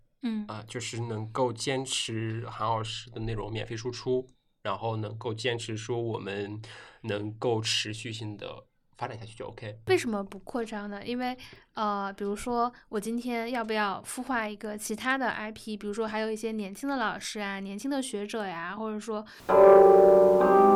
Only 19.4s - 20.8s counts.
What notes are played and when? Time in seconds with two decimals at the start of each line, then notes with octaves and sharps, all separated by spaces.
19.49 F#2 D3 G3
20.40 G#3 C4 D#4 G4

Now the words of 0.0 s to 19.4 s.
嗯啊，就是能够坚持韩老师的内容免费输出，然后能够坚持说我们能够持续性的。发展下去就 OK。为什么不扩张呢？因为 呃，比如说我今天要不要孵化一个其他的 IP？比如说还有一些年轻的老师啊、年轻的学者呀，或者说